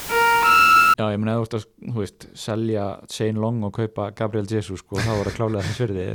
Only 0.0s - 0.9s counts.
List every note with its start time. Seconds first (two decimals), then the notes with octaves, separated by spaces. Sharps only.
0.11 A#4
0.44 E6 F6